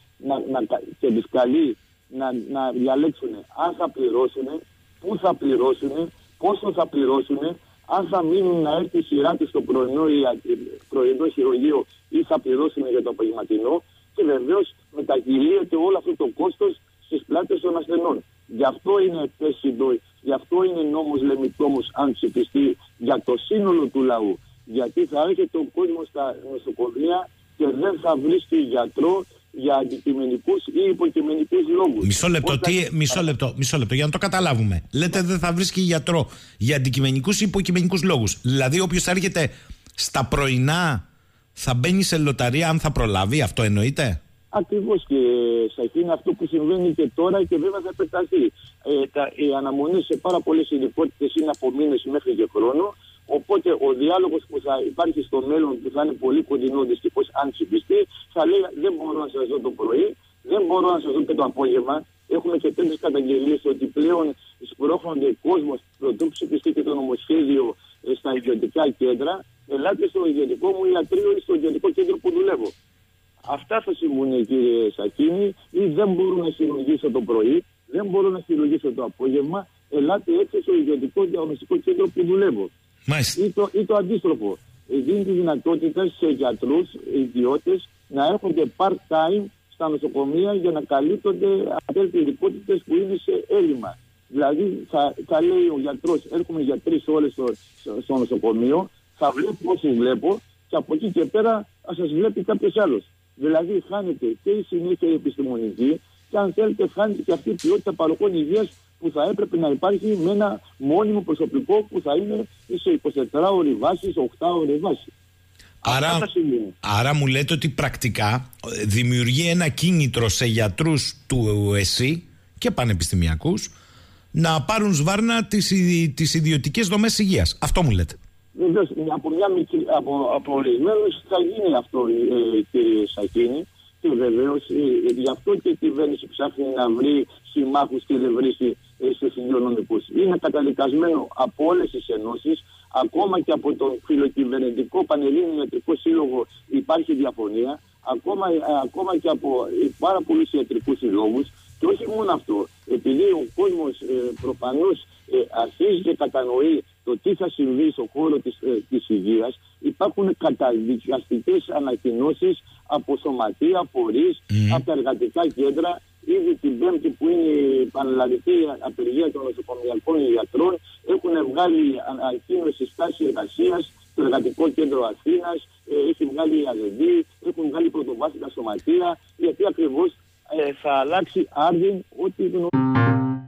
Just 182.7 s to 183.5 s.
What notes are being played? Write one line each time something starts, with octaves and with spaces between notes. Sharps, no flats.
C3
A#2
C3